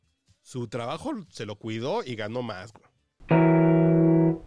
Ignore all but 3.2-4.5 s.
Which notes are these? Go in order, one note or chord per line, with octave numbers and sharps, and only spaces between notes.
E3 F#3 E4 A#4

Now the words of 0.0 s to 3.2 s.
su trabajo se lo cuidó y ganó más, güey.